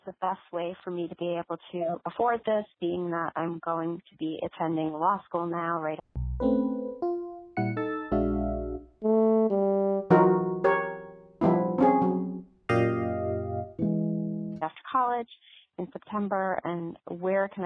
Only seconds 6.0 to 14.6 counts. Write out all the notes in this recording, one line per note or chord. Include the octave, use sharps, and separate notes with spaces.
B1
A3 C4 C#4 B4
F4
A#2 G3 E4 F#5 C#7
D#4 A4 E6 A6
A#1 G#3 D4 F#4 E5 F5
A3
G3
E3 F#3 D#4 F4 F#4 A#4
G4 A#4 C#5
F3 G3 B3 E4
C4 C#4 G#4
F#3
F#2 A#2 G4 D#5 F5
E3 G#3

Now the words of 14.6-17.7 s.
after college in September, and where can